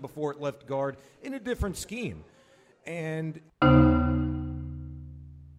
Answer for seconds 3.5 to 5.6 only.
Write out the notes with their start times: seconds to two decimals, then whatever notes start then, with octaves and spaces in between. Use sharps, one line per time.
3.62 D#2 C#3 B3 D#4 C5